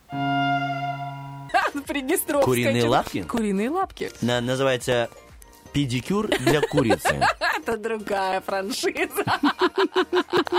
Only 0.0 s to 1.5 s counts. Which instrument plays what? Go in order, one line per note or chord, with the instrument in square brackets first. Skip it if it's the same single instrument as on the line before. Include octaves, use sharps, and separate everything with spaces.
[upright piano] C#3 [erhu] F5